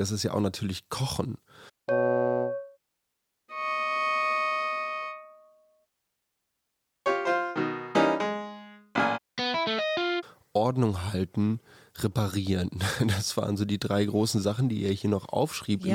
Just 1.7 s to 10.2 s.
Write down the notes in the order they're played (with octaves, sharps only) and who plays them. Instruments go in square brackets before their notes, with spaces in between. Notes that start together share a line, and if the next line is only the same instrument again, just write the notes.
[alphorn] B2 [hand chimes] C#5
[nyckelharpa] D#5 C#6
[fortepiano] F4 G4 C#5
F4 C5
B2 D#3
E3 G3 A#3 C#4 D#4
G#3
A1 A#2 G#5
[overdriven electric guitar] B3
E4
A3
D#5
F4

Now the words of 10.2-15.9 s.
Ordnung halten, reparieren. Das waren so die drei großen Sachen, die er hier noch aufschrieb Ja.